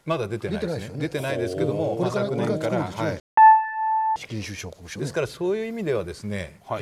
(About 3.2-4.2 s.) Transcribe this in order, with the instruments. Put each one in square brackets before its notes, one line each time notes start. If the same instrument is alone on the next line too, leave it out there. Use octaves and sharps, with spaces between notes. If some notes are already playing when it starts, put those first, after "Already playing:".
[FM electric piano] A5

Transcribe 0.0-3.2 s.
まだ出てないですね。よ出てないですけども、これから昨年から、これからはい。